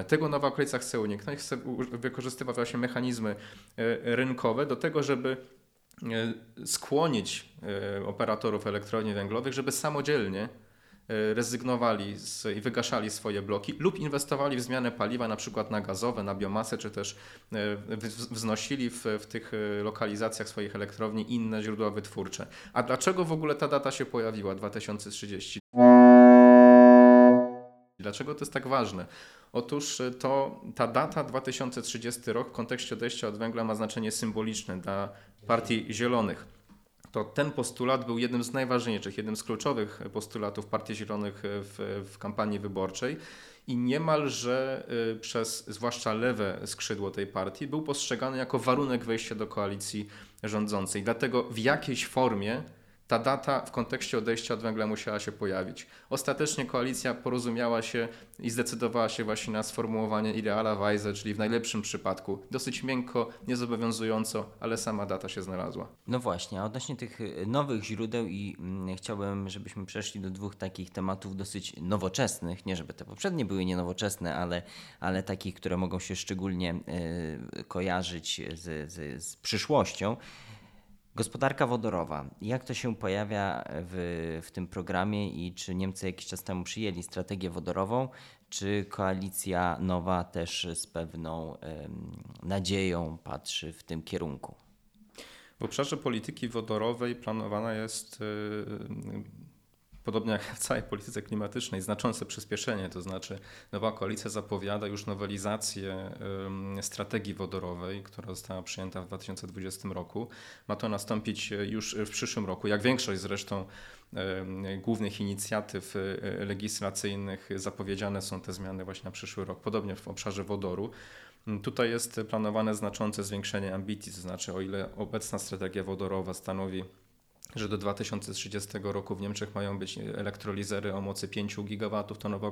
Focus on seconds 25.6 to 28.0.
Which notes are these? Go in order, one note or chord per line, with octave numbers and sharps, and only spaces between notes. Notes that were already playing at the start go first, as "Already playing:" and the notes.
B2 B3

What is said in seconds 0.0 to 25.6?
Tego nowa okolica chce uniknąć, chce wykorzystywać właśnie mechanizmy rynkowe do tego, żeby skłonić operatorów elektrowni węglowych, żeby samodzielnie E, rezygnowali z, i wygaszali swoje bloki lub inwestowali w zmianę paliwa na przykład na gazowe, na biomasę, czy też e, wznosili w, w tych e, lokalizacjach swoich elektrowni inne źródła wytwórcze. A dlaczego w ogóle ta data się pojawiła, 2030?